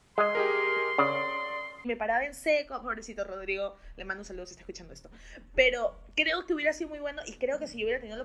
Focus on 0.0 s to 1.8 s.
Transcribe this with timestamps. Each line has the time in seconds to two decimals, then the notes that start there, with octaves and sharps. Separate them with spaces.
0.18 G#3 D#5 C6
0.35 G4 G#4 A#4
0.98 C#3 D5